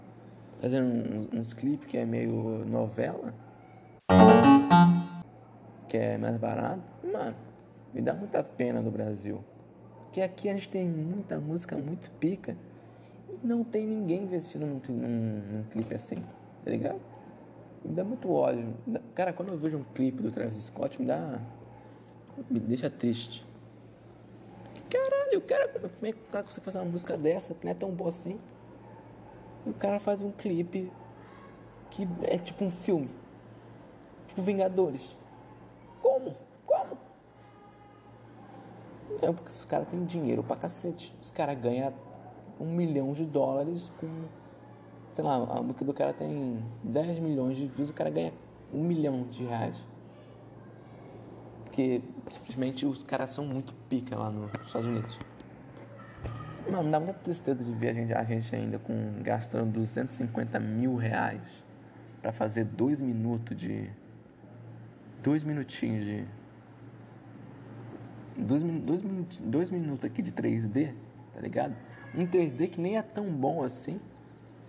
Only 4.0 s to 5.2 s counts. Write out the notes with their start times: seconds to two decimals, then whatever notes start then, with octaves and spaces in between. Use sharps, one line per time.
4.10 F#2
4.19 A2
4.28 A#2
4.43 C#3
4.71 F3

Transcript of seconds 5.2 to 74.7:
Que é mais barato. Mano, me dá muita pena do Brasil. Porque aqui a gente tem muita música muito pica e não tem ninguém investindo num, num, num clipe assim, tá ligado? Me dá muito ódio. Cara, quando eu vejo um clipe do Travis Scott, me dá. me deixa triste. Caralho, o cara, como é que o cara consegue fazer uma música dessa que não é tão boa assim? E o cara faz um clipe que é tipo um filme. Tipo Vingadores. Como? Como? É porque os caras têm dinheiro pra cacete. Os caras ganham um milhão de dólares com. Sei lá, a música do cara tem 10 milhões de views, o cara ganha um milhão de reais. Porque simplesmente os caras são muito pica lá nos Estados Unidos. Mano, dá muita tristeza de ver a gente, a gente ainda com gastando 250 mil reais para fazer dois minutos de. Dois minutinhos de. Dois, dois, dois minutos aqui de 3D, tá ligado? Um 3D que nem é tão bom assim.